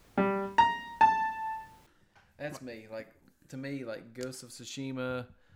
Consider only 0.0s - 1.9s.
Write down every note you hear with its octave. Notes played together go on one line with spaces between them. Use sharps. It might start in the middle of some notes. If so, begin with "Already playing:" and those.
G3
A#5
A5